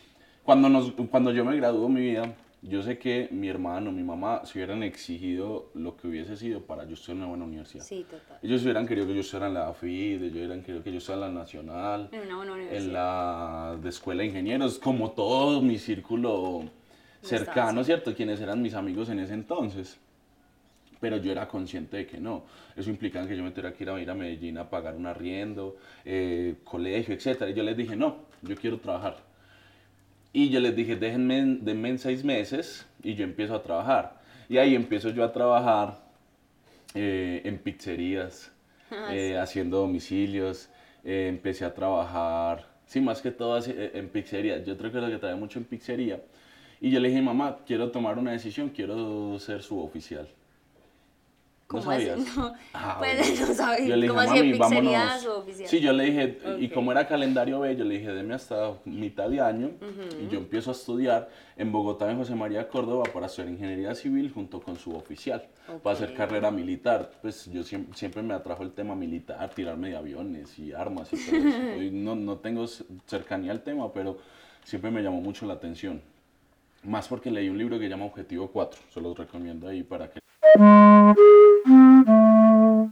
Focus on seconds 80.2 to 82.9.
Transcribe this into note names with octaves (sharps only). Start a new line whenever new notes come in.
D#5
G#3
G#4
C4
A3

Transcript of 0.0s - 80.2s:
Cuando, nos, cuando yo me graduó mi vida, yo sé que mi hermano, mi mamá, se hubieran exigido lo que hubiese sido para yo estudiar en una buena universidad. Sí, total. Ellos hubieran querido que yo estuviera en la AFID, ellos hubieran querido que yo estuviera en la Nacional, en, una buena universidad. en la de Escuela de Ingenieros, como todo mi círculo cercano, ¿cierto? Quienes eran mis amigos en ese entonces pero yo era consciente de que no. Eso implicaba que yo me tuviera que ir a, ir a Medellín a pagar un arriendo, eh, colegio, etc. Y yo les dije, no, yo quiero trabajar. Y yo les dije, déjenme, denme en seis meses y yo empiezo a trabajar. Y ahí empiezo yo a trabajar eh, en pizzerías, ah, eh, haciendo domicilios. empecé a trabajar, sí, más que todo en pizzerías. Yo creo que trabajé mucho en pizzería. Y yo le dije, mamá, quiero tomar una decisión, quiero ser su oficial. ¿Cómo así? No, ah, pues no sabía. Yo le dije, ¿Cómo así pizzerías o oficial? Sí, yo le dije, y como era calendario B, yo le dije, deme hasta mitad de año y yo empiezo a estudiar en Bogotá, en José María Córdoba, para hacer ingeniería civil junto con su oficial, para hacer carrera militar. Pues yo siempre, siempre, me atrajo el tema militar, tirarme de aviones y armas y todo eso. No, no tengo cercanía al tema, pero siempre me llamó mucho la atención. Más porque leí un libro que llama Objetivo 4, se los recomiendo ahí para que